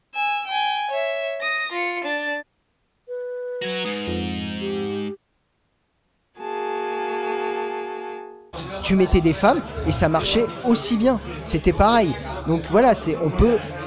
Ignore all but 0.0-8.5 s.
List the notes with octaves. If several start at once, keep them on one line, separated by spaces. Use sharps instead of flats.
G#5 E6
G5 G#5
C#5 E5
D#6 A#6
F4 C#7
D4 A6
B4
F#3 F#4 G#5 A#5
G#2 D#5 G#5
F2
G4
A#3 F#4 G#4 G#5 A5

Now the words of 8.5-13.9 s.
tu mettais des femmes et ça marchait aussi bien. C'était pareil. Donc voilà, c'est on peut.